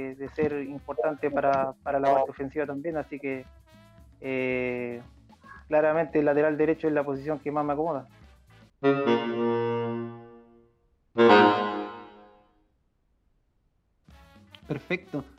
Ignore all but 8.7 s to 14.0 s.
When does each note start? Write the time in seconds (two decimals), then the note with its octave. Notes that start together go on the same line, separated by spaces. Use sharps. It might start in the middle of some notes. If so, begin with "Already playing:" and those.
8.84 C#3
9.06 A#2
9.28 A#2
11.18 A#2
11.29 G#2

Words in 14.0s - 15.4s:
Perfecto.